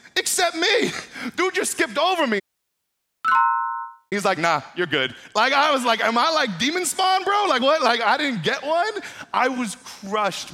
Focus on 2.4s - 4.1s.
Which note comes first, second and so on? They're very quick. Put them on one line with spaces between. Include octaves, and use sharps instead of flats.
E6 F#6 C6 A#5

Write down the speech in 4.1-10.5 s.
He's like, nah, you're good. Like, I was like, am I like demon spawn, bro? Like, what? Like, I didn't get one? I was crushed.